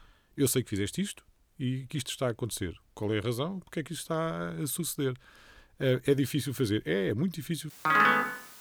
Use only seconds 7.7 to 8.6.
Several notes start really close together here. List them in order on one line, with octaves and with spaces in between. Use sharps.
D#3 C#4 G#3 A3 B3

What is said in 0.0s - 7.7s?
Eu sei que fizeste isto e que isto está a acontecer. Qual é a razão? Porque é que isto está a suceder? É, é difícil fazer. É, é muito difícil